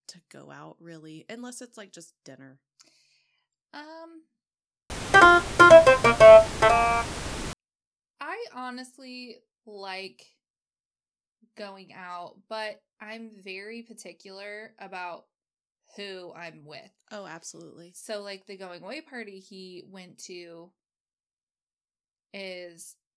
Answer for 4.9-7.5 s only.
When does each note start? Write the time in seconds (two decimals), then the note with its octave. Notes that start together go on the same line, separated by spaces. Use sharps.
5.14 G4
5.21 F4
5.60 F4
5.70 E4
5.87 C4
6.04 A#3
6.20 A3
6.62 A3
6.69 A#3